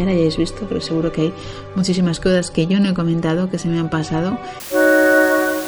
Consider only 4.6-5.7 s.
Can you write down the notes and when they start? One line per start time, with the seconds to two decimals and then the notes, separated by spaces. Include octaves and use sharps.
4.70 D#4 F#4 C#5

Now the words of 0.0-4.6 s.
la hayáis visto, pero seguro que hay muchísimas cosas que yo no he comentado, que se me han pasado